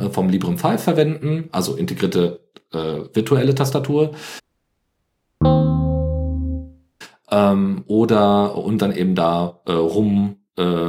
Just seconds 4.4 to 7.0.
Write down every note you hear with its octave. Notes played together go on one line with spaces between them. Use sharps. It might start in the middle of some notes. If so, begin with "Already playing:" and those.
D#2 C4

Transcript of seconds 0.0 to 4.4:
äh, vom Librem 5 verwenden, also integrierte äh, virtuelle Tastatur